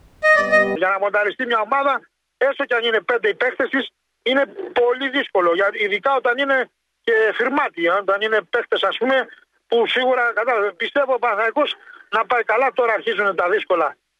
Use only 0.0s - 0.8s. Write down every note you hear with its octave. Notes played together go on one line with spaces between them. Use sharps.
D#5
C3 G3 B3 D5
D#5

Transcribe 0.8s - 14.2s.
Για να μονταριστεί μια ομάδα, έστω και αν είναι πέντε οι παίχτες της, είναι πολύ δύσκολο. Για, ειδικά όταν είναι και φυρμάτοι, όταν είναι παίχτες ας πούμε που σίγουρα κατάλαβε. Πιστεύω ο Παναθηναϊκός να πάει καλά. Τώρα αρχίζουν τα δύσκολα